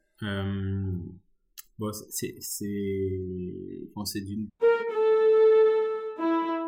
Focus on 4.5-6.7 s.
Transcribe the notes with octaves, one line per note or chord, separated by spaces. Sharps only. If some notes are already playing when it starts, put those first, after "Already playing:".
A#4
A4
E4